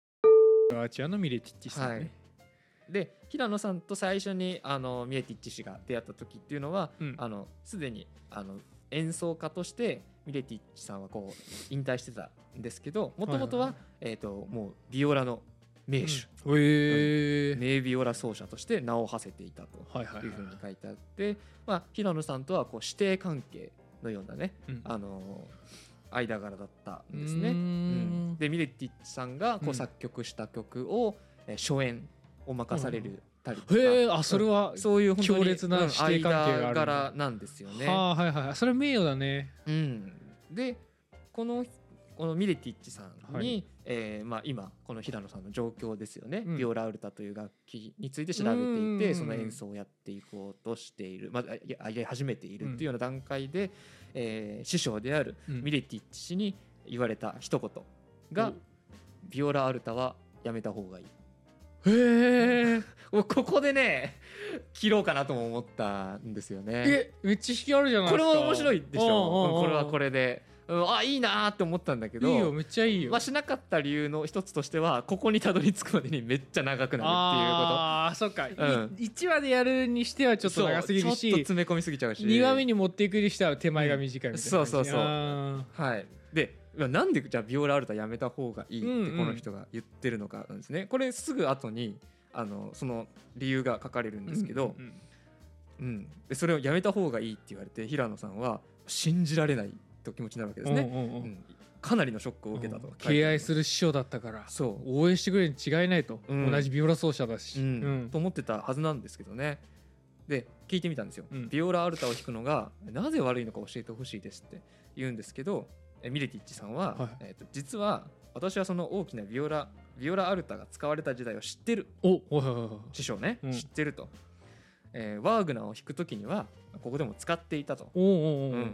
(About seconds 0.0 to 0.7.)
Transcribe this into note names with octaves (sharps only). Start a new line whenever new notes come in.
A4